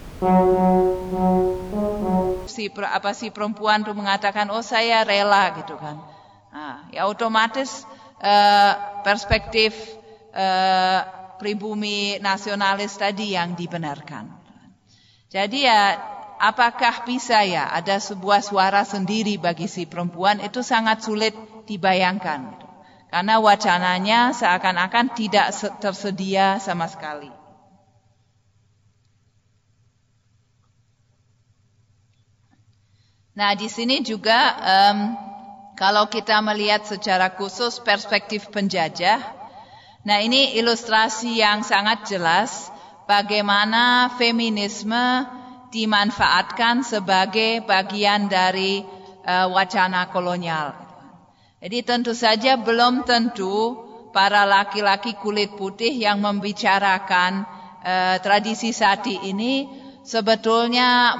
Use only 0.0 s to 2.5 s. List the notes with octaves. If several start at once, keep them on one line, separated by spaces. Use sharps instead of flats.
F#3
F#3
F#3
G#3
F#3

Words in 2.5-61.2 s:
si apa si perempuan itu mengatakan, oh saya rela gitu kan. Nah, ya otomatis uh, perspektif uh, pribumi nasionalis tadi yang dibenarkan. Jadi ya apakah bisa ya ada sebuah suara sendiri bagi si perempuan itu sangat sulit dibayangkan. Karena wacananya seakan-akan tidak tersedia sama sekali. Nah, di sini juga um, kalau kita melihat secara khusus perspektif penjajah, nah ini ilustrasi yang sangat jelas bagaimana feminisme dimanfaatkan sebagai bagian dari uh, wacana kolonial. Jadi tentu saja belum tentu para laki-laki kulit putih yang membicarakan uh, tradisi sati ini sebetulnya